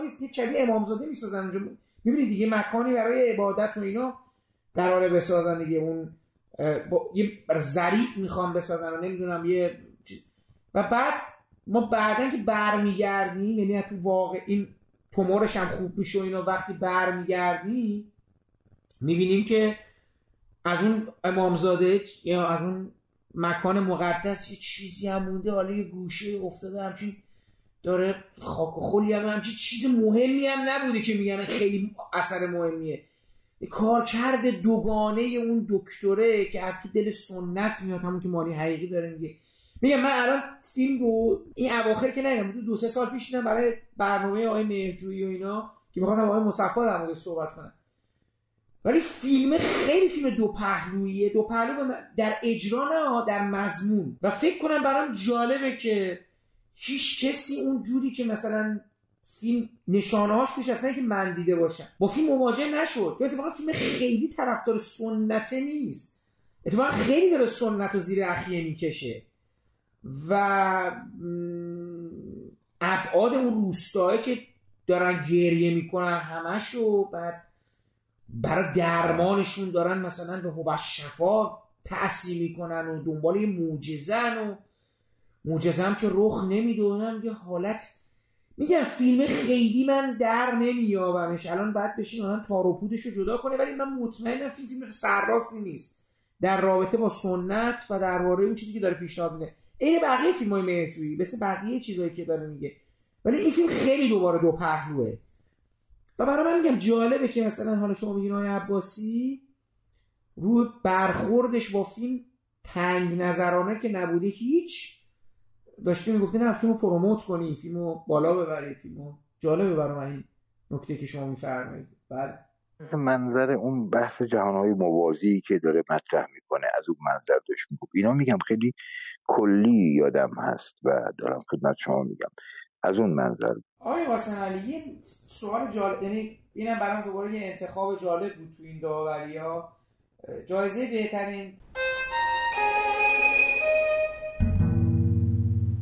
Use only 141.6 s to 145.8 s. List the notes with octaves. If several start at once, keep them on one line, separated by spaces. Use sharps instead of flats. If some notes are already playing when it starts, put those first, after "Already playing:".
C5
A#5
G#4 D#7
D#5
F1 F2 G#3 A3
F#2 A2 E3 A#3